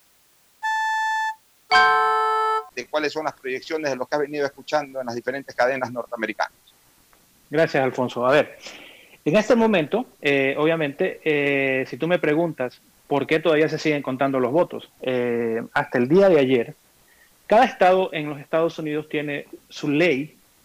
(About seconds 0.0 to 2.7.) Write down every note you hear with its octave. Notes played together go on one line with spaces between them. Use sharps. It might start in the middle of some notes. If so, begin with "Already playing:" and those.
A5
A4 F#5 C6 G6